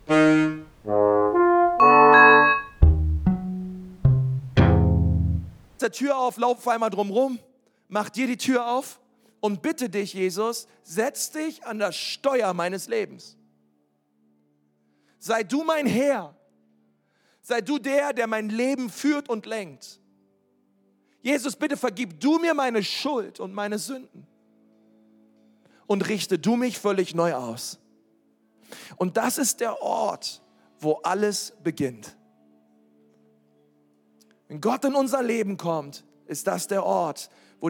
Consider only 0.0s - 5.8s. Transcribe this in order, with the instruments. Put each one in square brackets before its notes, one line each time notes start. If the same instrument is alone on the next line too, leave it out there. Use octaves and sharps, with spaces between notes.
[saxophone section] D#3
[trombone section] G#2
F4
[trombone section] D3 B3 A4 [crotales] C#6
[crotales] C#6 G#6
[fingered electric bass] D#2
F#3
C3
[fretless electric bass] E2 G#2 C3